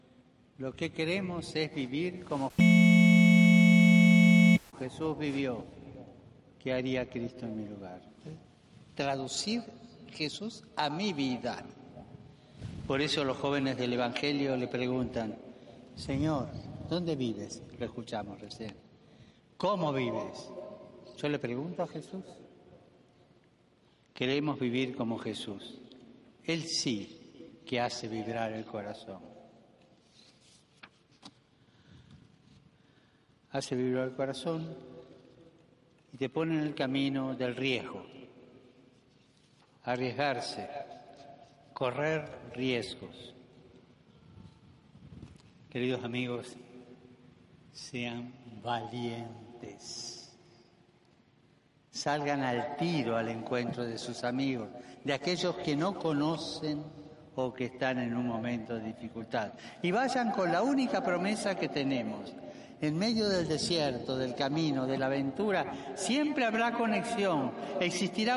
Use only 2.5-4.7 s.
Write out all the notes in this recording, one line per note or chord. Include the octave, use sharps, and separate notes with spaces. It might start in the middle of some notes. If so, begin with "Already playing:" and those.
F3 A3 C#7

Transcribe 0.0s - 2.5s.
Lo que queremos es vivir como